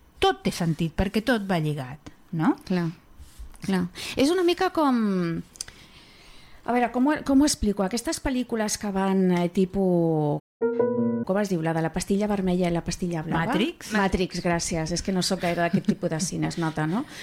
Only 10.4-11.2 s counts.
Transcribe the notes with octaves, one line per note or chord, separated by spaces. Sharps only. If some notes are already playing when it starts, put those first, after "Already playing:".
B3 A#4
A#2 B4
A#2